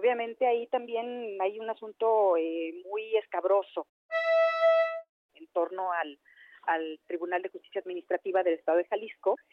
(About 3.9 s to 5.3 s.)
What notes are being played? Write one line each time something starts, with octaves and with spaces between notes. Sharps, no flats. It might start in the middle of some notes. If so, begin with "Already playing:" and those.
E5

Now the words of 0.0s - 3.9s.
obviamente ahí también hay un asunto eh, muy escabroso